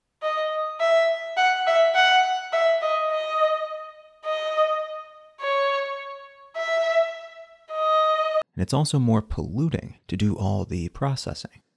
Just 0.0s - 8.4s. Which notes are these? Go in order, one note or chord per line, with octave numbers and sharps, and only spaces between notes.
D#5
E5
F#5
E5
F#5
E5
D#5
D#5
D#5
C#5
E5
D#5